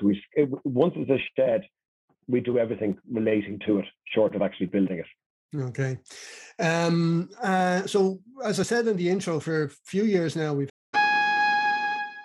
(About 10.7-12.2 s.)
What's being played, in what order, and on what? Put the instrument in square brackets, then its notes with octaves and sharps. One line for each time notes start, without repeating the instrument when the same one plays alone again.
[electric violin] G#5